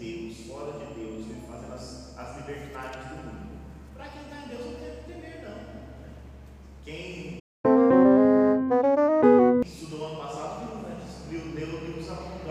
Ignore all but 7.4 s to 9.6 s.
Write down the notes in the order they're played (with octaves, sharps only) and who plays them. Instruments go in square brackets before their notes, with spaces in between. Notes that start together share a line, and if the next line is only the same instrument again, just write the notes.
[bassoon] A3 [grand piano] C4
[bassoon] A#3
[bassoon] F#3 [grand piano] C4
[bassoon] G3
G#3
B3
C#4
D4
D#4
[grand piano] B3 [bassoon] G#4
[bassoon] F#4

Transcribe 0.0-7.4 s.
Deus, fora de Deus, fazendo as, as libertinagem do mundo. Para quem está em Deus não tem que temer, não. Quem